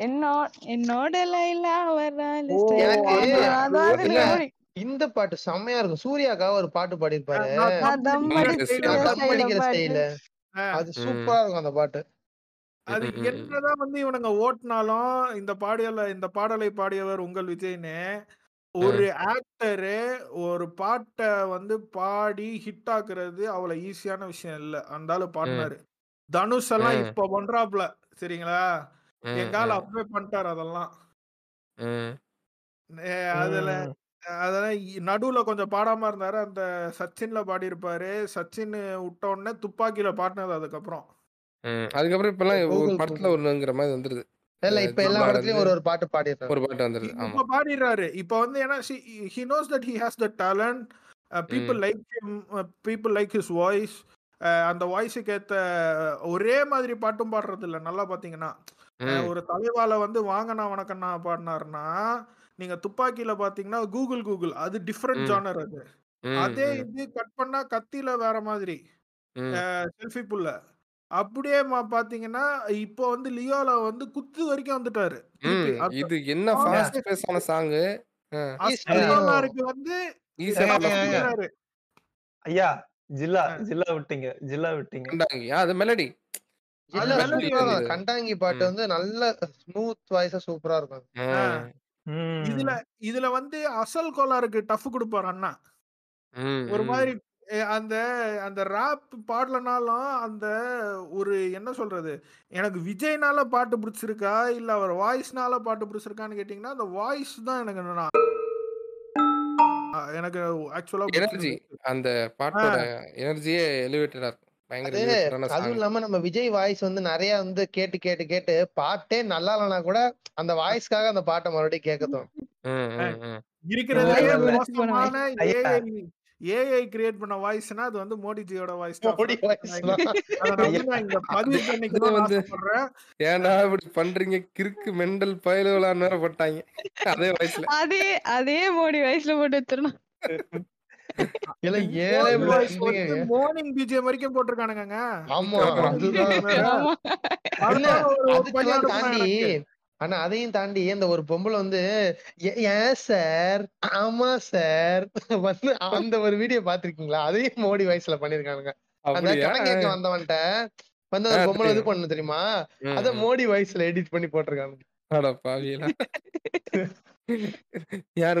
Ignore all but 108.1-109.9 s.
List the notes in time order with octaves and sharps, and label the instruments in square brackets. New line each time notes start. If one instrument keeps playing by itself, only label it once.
[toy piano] A4 A#4
D4 E6
A5 A#5 D6